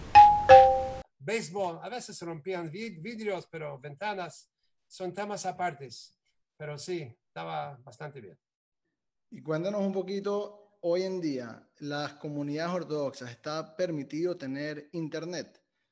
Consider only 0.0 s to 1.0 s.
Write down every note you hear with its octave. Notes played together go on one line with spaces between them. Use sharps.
G#5
C5 G5